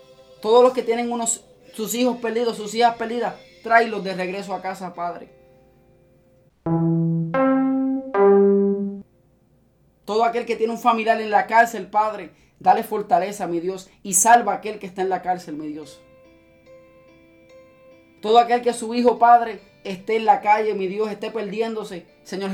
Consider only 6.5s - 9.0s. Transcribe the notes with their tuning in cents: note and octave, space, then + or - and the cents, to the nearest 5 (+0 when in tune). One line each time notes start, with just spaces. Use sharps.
E3 +5
C4 +25
G3 +25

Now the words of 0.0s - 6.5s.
Todos los que tienen unos sus hijos perdidos, sus hijas perdidas, tráelos de regreso a casa, Padre.